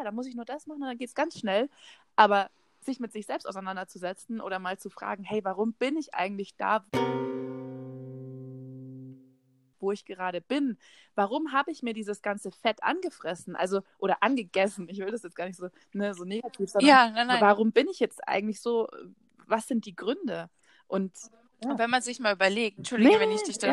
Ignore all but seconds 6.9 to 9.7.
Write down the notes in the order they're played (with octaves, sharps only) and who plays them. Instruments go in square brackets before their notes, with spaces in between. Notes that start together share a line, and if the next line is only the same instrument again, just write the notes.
[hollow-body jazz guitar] C3 B3 A#4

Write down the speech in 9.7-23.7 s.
wo ich gerade bin? Warum habe ich mir dieses ganze Fett angefressen, also oder angegessen? Ich will das jetzt gar nicht so, ne, so negativ, sondern ja, nein, nein. warum bin ich jetzt eigentlich so? Was sind die Gründe? Und ja. Und wenn man sich mal überlegt, Entschuldige, nee, wenn ich dich da ja.